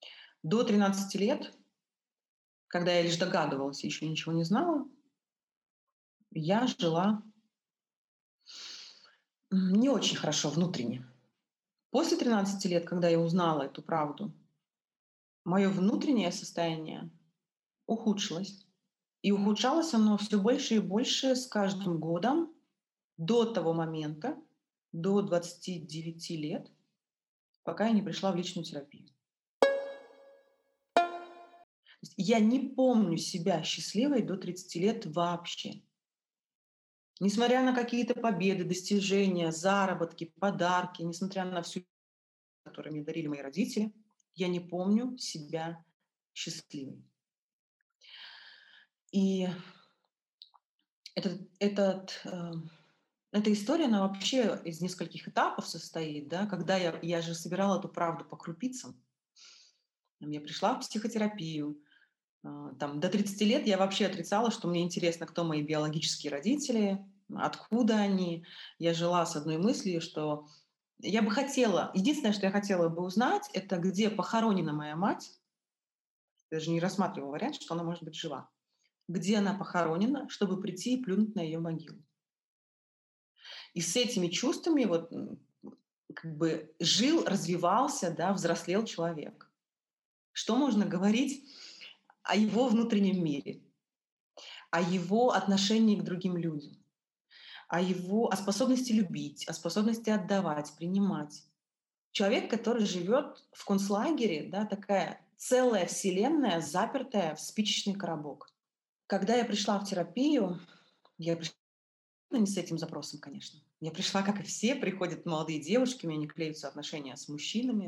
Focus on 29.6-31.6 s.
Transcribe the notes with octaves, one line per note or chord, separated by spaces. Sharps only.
C#5
F4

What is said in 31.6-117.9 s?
я не помню себя счастливой до 30 лет вообще. Несмотря на какие-то победы, достижения, заработки, подарки, несмотря на всю, которую мне дарили мои родители, я не помню себя счастливой. И этот, этот, э, эта история, она вообще из нескольких этапов состоит, да, когда я, я же собирала эту правду по крупицам. Я пришла в психотерапию, а, там, до 30 лет я вообще отрицала, что мне интересно, кто мои биологические родители, откуда они. Я жила с одной мыслью, что я бы хотела, единственное, что я хотела бы узнать, это где похоронена моя мать. Я даже не рассматривала вариант, что она может быть жива. Где она похоронена, чтобы прийти и плюнуть на ее могилу. И с этими чувствами вот как бы жил, развивался, да, взрослел человек. Что можно говорить о его внутреннем мире, о его отношении к другим людям, о его о способности любить, о способности отдавать, принимать. Человек, который живет в концлагере, да, такая целая вселенная, запертая в спичечный коробок. Когда я пришла в терапию, я пришла ну, не с этим запросом, конечно. Я пришла, как и все, приходят молодые девушки, у меня не клеются отношения с мужчинами,